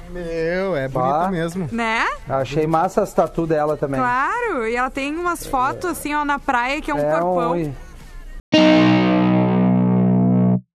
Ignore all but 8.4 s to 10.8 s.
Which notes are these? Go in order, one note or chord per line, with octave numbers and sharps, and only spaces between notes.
B1 D#4